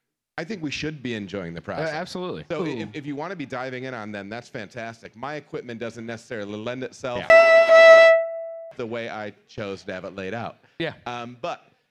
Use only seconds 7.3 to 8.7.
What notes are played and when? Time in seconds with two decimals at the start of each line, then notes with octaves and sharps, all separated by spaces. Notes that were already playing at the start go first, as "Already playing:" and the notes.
Already playing: E5
7.71 E5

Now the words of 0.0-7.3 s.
I think we should be enjoying the process. absolutely. So if, if you want to be diving in on them, that's fantastic. My equipment doesn't necessarily lend itself Yeah.